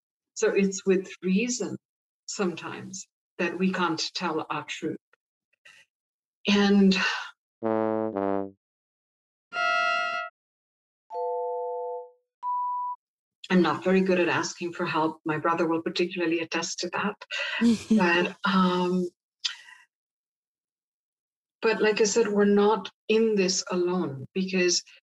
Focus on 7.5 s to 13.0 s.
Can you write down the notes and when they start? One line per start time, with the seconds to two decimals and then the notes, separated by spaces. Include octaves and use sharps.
7.63 A2
8.13 G2
9.54 E5 F5
11.10 B4 F5 A5
12.43 B5